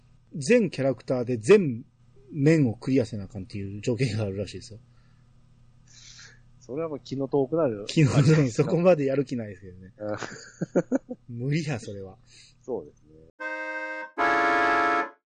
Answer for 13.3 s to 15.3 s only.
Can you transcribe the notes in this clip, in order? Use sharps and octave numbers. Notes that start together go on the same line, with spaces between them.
D#4 C5
C#4 D4 E4 F4 G#4 A4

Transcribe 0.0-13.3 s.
全キャラクターで全面をクリアせなあかんっていう条件があるらしいですよ。それはもう気の遠くなる。昨日ね、そこまでやる気ないですけどね。うん無理や、それは。そうですね。